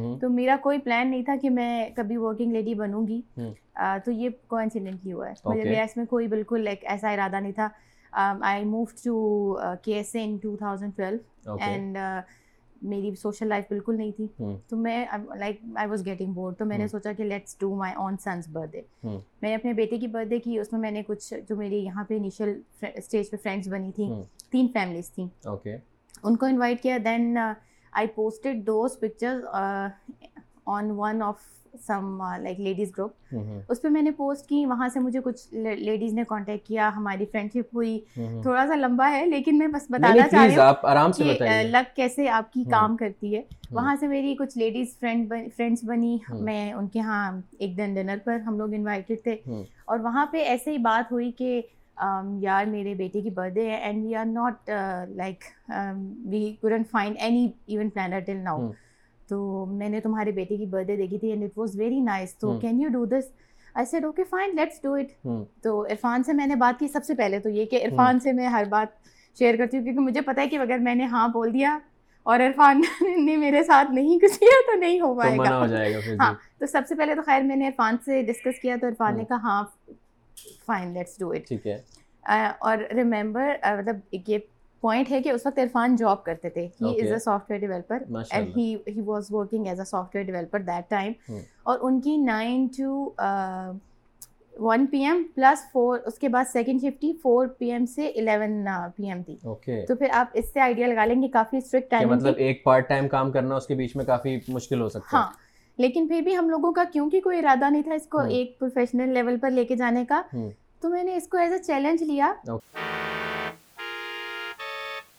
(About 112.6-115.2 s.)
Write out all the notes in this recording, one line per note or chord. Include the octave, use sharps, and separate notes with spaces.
E2 D#3 A3 D#4 F#4 G4
F4 G#4 A#4
A4 C#5 D#5 A5